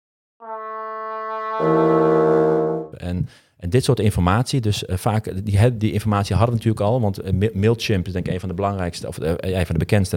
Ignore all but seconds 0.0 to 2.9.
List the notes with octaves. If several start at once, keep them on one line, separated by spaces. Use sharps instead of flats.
A3
D#2 E3